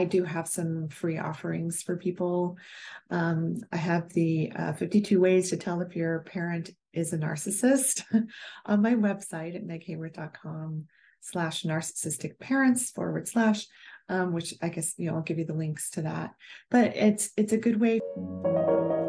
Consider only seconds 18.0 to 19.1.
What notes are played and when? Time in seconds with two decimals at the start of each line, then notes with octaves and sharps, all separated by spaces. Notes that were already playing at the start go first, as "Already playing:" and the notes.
Already playing: A#4 C#5
18.16 F#2
18.44 E3 C#5
18.56 D#5
18.68 E3 A#4 C#5
18.90 D#5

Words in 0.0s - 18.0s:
do have some free offerings for people. Um, I have the uh, 52 ways to tell if your parent is a narcissist on my website at meghaworth.com slash narcissistic parents forward slash um, which I guess you know I'll give you the links to that. But it's it's a good way